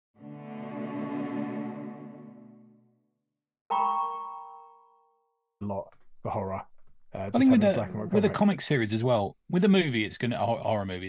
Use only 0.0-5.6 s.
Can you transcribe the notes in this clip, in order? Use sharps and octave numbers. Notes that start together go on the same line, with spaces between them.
B2 D3 A3
A#4 G5 A#5 B5 C#6